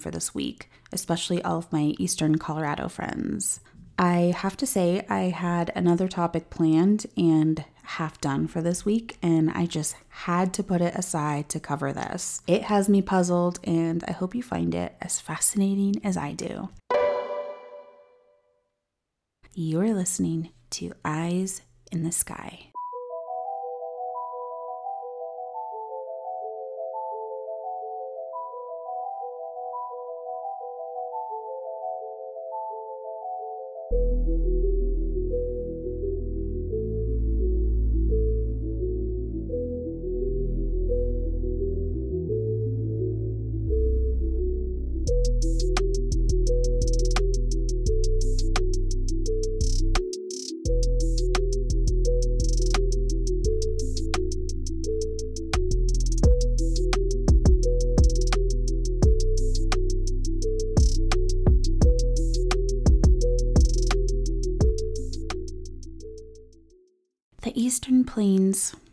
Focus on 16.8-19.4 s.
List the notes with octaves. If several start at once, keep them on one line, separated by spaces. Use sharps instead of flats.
B4 D5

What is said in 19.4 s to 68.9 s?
You're listening to Eyes in the Sky. Plains,